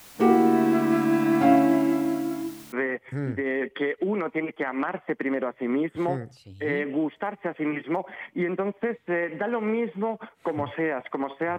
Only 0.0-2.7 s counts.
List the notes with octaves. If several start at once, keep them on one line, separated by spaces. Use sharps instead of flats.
D3 A3 A#3 E4 F#4 G4
C#4 F5